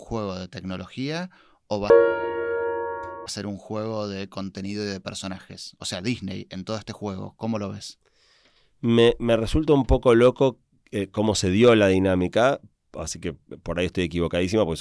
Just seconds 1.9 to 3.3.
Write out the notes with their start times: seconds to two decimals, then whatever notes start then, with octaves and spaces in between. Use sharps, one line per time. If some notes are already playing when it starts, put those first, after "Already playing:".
Already playing: A#4 C#5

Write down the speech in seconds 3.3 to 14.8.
a ser un juego de contenido y de personajes? O sea, Disney en todo este juego, ¿cómo lo ves? Me, resulta un poco loco eh, cómo se dio la dinámica, así que por ahí estoy equivocadísimo, porque